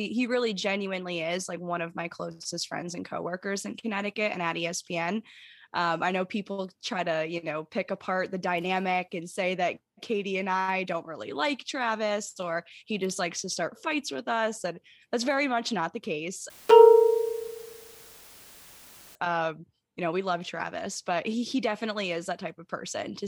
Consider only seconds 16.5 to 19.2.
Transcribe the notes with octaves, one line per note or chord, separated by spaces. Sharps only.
A4 A#4 A#5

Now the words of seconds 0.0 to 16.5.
He, he really genuinely is like one of my closest friends and coworkers in Connecticut and at ESPN. Um, I know people try to, you know, pick apart the dynamic and say that Katie and I don't really like Travis or he just likes to start fights with us. And that's very much not the case.